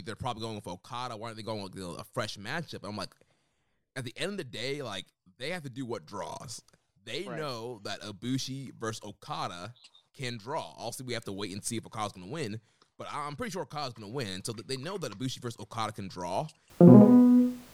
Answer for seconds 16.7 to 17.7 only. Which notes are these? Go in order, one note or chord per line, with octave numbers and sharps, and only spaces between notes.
F3
B2
G#3
B3